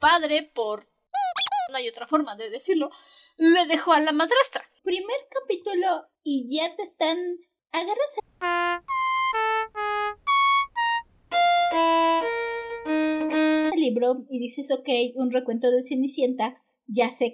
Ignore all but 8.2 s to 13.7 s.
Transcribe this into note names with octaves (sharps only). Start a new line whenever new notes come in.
F4
C6
A4
G#4
C#6
A#5
F5
E4
A#4
D#4
D#4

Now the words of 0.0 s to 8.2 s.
padre, por no hay otra forma de decirlo, le dejó a la madrastra. Primer capítulo y ya te están... Agarras